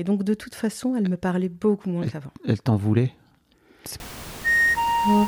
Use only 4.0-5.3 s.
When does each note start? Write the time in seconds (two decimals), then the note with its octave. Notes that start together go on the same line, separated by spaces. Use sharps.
4.45 A#6
4.76 A#5
5.04 G#3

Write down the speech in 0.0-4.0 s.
Et donc, de toute façon, elle me parlait beaucoup moins qu'avant. Elle t'en voulait? C'est